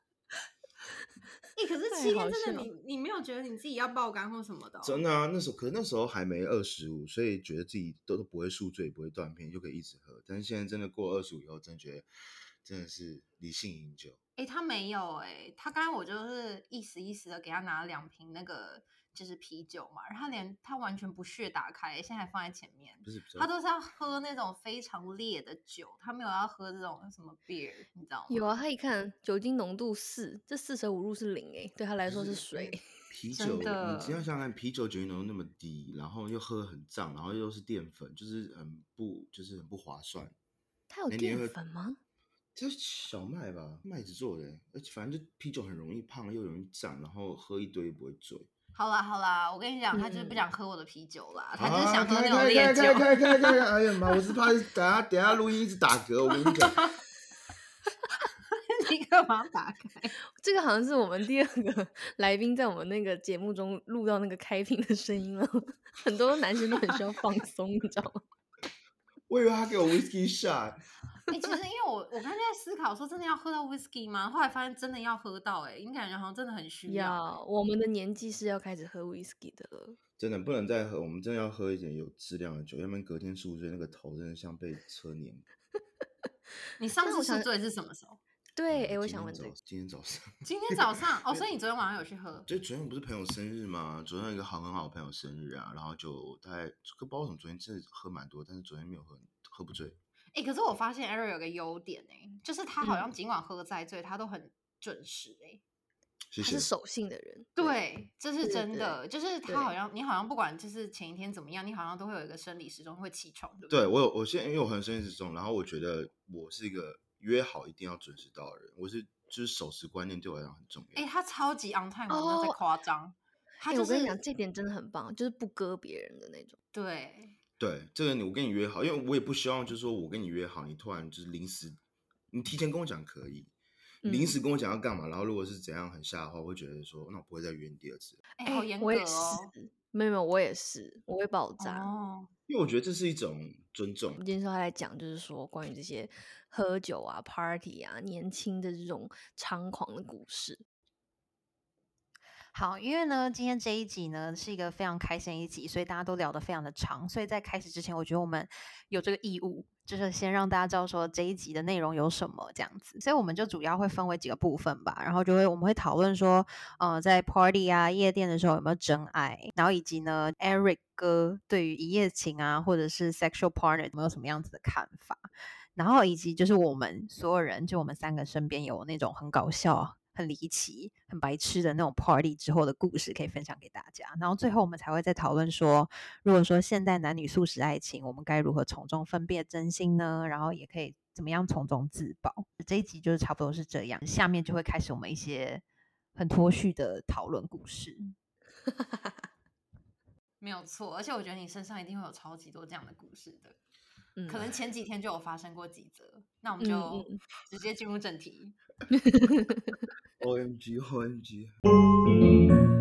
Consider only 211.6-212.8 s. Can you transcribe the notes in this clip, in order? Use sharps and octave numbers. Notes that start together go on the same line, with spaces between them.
G1 G3 G#4 C6
G#2 F3 A3
E2 F3 A3 C#4
A#2 C#5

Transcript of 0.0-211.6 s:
哎，可是七天真的，你你没有觉得你自己要爆肝或什么的？真的啊，那时候可是那时候还没二十五，所以觉得自己都都不会宿醉，不会断片，就可以一直喝。但是现在真的过二十五以后，真的觉得真的是理性饮酒。哎，他没有哎，他刚刚我就是一时一时的给他拿了两瓶那个 就是啤酒嘛，然后他连他完全不屑打开，现在还放在前面，不是不是，他都是要喝那种非常烈的酒，他没有要喝这种什么 beer，你知道吗？有啊，他一看酒精浓度四，这四舍五入是零哎，对他来说是水。啤酒，你只要想想，啤酒酒精浓度那么低，然后又喝很胀，然后又是淀粉，就是很不就是很不划算。它有淀粉吗？就是小麦吧，麦子做的，而且反正就啤酒很容易胖，又容易胀，然后喝一堆不会醉。好啦好啦，我跟你讲，他就是不想喝我的啤酒啦，他就是想喝那种烈酒。开开开开开！哎呀妈，我是怕等下等下录音一直打嗝，我跟你讲。你干嘛打开？这个好像是我们第二个 来宾在我们那个节目中录到那个开屏的声音了。很多男生都很需要放松，你知道吗？我以为他给我 whisky shot。哎，其实因为我我刚才在思考说，真的要喝到 whisky 吗？后来发现真的要喝到，哎，你感觉好像真的很需要。我们的年纪是要开始喝 whisky 的了，真的不能再喝。我们真的要喝一点有质量的酒，要不然隔天宿醉那个头真的像被车碾。你上次宿醉是什么时候？对，哎，我想问这个，今天早上， 今天早上哦，所以你昨天晚上有去喝？就昨天不是朋友生日吗？昨天有一个好很好的朋友生日啊，然后就大概不知道为什么昨天真的喝蛮多，但是昨天没有喝，喝不醉。哎，可是我发现 Ariel 有个优点哎，就是他好像尽管喝再醉，他都很准时哎。他是守信的人，对，这是真的。就是他好像，你好像不管就是前一天怎么样，你好像都会有一个生理时钟会起床，对不对？对我有，我现在因为我很生理时钟，然后我觉得我是一个约好一定要准时到的人，我是就是守时观念对我来讲很重要。哎，他超级 on time，不要再夸张。他我跟你讲，这点真的很棒，就是不割别人的那种。对。对，这个你我跟你约好，因为我也不希望就是说我跟你约好，你突然就是临时，你提前跟我讲可以，临时跟我讲要干嘛，然后如果是怎样很下的话，我会觉得说那我不会再约你第二次。哎，好严格哦。没有没有，我也是，我会爆炸。哦，因为我觉得这是一种尊重。今天说他来讲，就是说关于这些 喝酒啊、party 啊、年轻的这种猖狂的故事。好，因为呢，今天这一集呢是一个非常开心一集，所以大家都聊得非常的长。所以在开始之前，我觉得我们有这个义务，就是先让大家知道说这一集的内容有什么这样子。所以我们就主要会分为几个部分吧，然后就会我们会讨论说，呃，在 party 啊、夜店的时候有没有真爱，然后以及呢，Eric 哥对于一夜情啊，或者是 sexual partner 有没有什么样子的看法，然后以及就是我们所有人，就我们三个身边有那种很搞笑。很离奇、很白痴的那种 party 之后的故事可以分享给大家，然后最后我们才会再讨论说，如果说现代男女素食爱情，我们该如何从中分辨真心呢？然后也可以怎么样从中自保。这一集就是差不多是这样，下面就会开始我们一些很脱序的讨论故事。没有错，而且我觉得你身上一定会有超级多这样的故事的。嗯，可能前几天就有发生过几则，那我们就直接进入正题。O M G O M G。